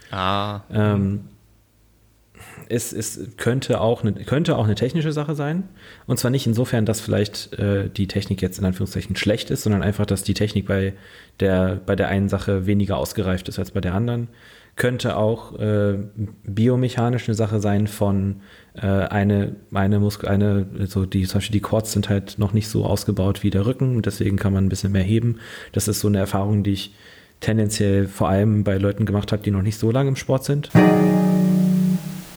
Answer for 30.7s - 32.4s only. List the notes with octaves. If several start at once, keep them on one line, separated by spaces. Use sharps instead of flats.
D#3 F#3 D#4 G#4 D5